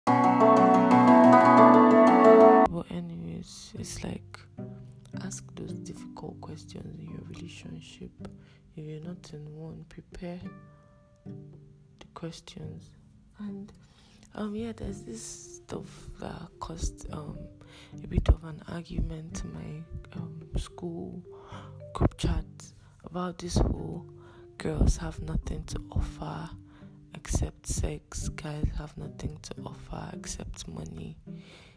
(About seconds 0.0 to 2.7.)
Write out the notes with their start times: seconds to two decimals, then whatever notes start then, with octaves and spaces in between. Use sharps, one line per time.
0.07 B2 C#4
0.24 F#3
0.40 A3
0.56 F#3
0.74 F#3
0.91 B2
1.07 B2 E4
1.24 B2
1.32 B3
1.40 B2 C#4
1.57 A3 D4
1.74 A3
1.91 A3
2.07 F#3 C#4
2.24 A3
2.40 F#3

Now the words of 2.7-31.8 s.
but anyways, it's like ask those difficult questions in your relationship. If you're not in one, prepare the questions. And um, yeah, there's this stuff that caused um a bit of an argument in my um school group chat about this whole girls have nothing to offer except sex. Guys have nothing to offer except money.